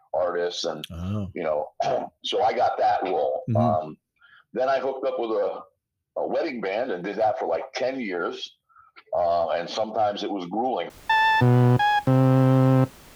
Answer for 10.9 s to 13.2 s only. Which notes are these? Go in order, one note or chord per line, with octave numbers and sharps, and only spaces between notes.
A5
B2
G#5
C3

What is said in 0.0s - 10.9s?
artists, and Oh, you know, so I got that role. Mhm. Um, then I hooked up with a, a wedding band and did that for like 10 years. Uh, and sometimes it was grueling.